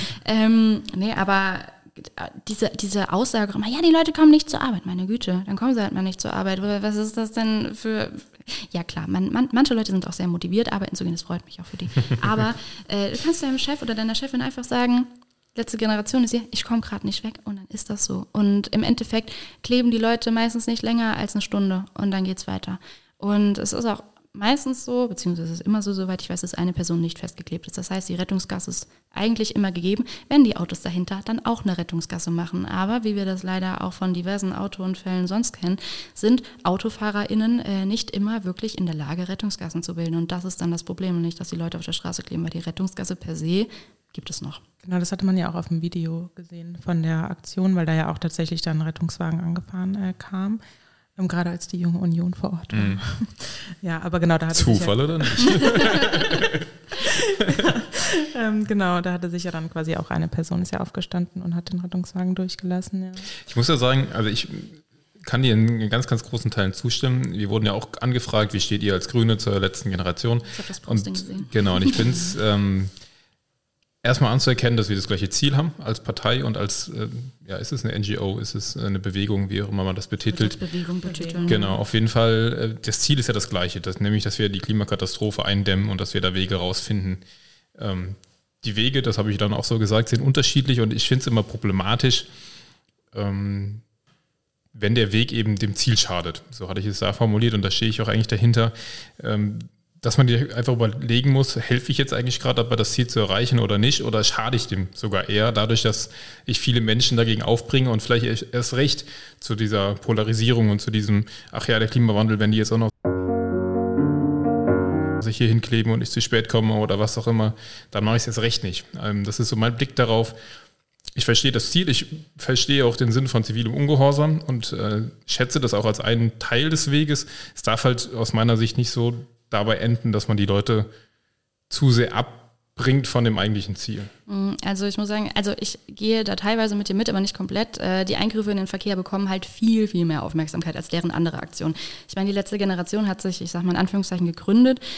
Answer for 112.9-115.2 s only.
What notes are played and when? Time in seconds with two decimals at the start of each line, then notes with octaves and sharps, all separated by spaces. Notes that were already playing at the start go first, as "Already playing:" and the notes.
113.05 F#2
113.28 A#3
113.52 F#3
113.74 A#3
113.97 D3
114.22 D3
114.44 A#3
114.67 F#2
114.91 D#3